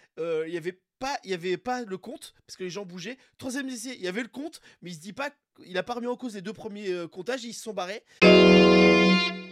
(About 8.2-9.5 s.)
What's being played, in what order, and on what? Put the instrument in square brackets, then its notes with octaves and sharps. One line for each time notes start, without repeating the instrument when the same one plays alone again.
[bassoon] E2 [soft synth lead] F#3 [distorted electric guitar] F4 [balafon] F#4 B4 D#5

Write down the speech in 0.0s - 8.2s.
euh, il y avait pas, il y avait pas le compte parce que les gens bougeaient. Troisième essai, il y avait le compte, mais il se dit pas, il a pas remis en cause les deux premiers euh, comptages, ils se sont barrés.